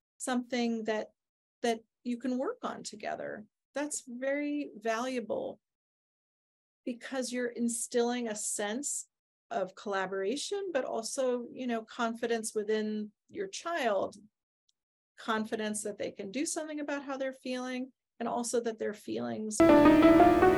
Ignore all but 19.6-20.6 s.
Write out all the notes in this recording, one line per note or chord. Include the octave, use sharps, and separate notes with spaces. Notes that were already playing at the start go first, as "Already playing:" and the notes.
Already playing: E4
D4
D#4
E4
F4
F#4